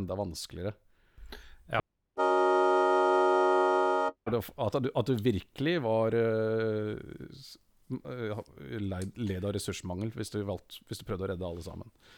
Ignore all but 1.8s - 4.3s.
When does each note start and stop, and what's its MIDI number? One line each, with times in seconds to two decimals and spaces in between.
2.18 4.08 61
2.18 4.03 66
2.18 4.08 70
2.18 4.08 75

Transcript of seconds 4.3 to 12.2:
For det, at, du, at du virkelig var uh, led av ressursmangel hvis du, valgte, hvis du prøvde å redde alle sammen.